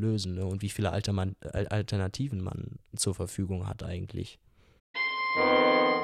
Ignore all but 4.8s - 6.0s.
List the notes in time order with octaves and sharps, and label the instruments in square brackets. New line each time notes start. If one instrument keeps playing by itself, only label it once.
[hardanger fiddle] C6
[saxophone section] F2 D#3 B3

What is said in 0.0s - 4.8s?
lösen ne? und wie viele Alter man, Alternativen man zur Verfügung hat eigentlich.